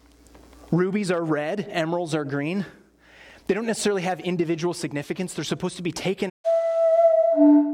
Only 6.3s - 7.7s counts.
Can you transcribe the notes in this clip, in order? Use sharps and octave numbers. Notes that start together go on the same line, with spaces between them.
E5
D4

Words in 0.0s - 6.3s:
Rubies are red, emeralds are green. They don't necessarily have individual significance, they're supposed to be taken